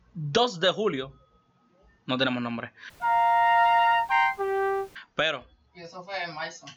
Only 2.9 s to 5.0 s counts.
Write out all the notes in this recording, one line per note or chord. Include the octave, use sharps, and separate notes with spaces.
F5 A#5
G5 A#5 C6
G4